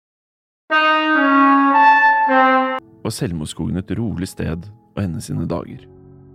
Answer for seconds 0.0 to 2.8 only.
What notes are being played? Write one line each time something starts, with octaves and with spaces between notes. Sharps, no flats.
D#4
C#4
A5
C4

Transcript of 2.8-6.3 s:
var selvmordsskogen et rolig sted å ende sine dager.